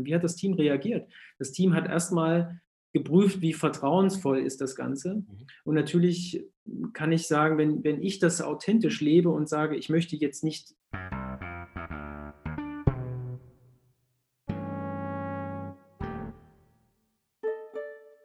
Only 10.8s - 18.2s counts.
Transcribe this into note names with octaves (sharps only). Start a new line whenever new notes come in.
F#2
C2
F2
E2
D2
D#2
D4
B2
G2 E3 A3 C#4
D#1 F2 A3 G4
A4 D#5
A4 D5